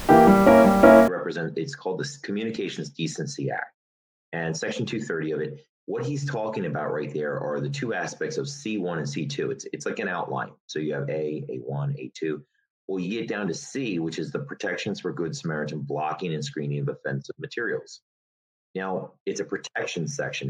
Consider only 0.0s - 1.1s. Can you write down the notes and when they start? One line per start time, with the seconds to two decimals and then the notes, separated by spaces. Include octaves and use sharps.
0.09 E3 A#3 E4 G4
0.27 G3
0.46 A#3 C#4 E4 A#4
0.65 G3
0.83 A#3 C#4 E4 A#4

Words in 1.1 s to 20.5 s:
represents it's called the Communications Decency Act. And section 230 of it what he's talking about right there are the two aspects of C1 and C2 it's it's like an outline. So you have A A1 A2 well, you get down to C, which is the protections for Good Samaritan blocking and screening of offensive materials. Now, it's a protection section.